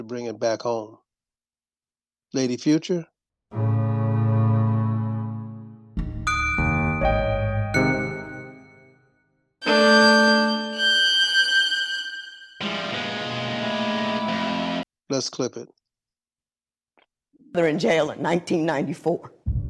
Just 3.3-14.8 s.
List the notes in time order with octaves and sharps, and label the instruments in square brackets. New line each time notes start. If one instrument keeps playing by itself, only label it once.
[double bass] A2 C#3
[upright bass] D1 D#3
[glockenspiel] D#6 F#6 D7
[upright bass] F1 C3 [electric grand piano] D#2
[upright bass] A1 G#2 [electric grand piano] C#5 D#5 G5
[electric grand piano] G#2 C3 D#3 [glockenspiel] F#6 C#7
[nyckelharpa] A3 D4 [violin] G6
[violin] F#6 G6
[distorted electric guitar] F3 G3 [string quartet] G#3 E4
[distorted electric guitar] A#2 G#3 [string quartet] B3
[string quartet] B2
A3 E4 G4
[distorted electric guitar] F2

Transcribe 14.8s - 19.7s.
let's clip it. They're in jail in 1994.